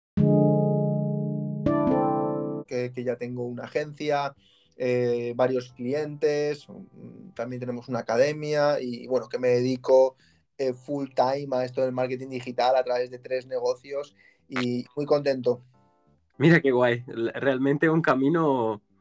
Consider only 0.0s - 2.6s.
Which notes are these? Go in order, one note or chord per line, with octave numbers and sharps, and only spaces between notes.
D3 F3 G#3
D4 E4 D5
C4 A4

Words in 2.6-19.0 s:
Que, ya tengo una agencia, eh, varios clientes, también tenemos una academia y bueno, que me dedico eh, full time a esto del marketing digital a través de tres negocios y muy contento. Mira qué guay, realmente un camino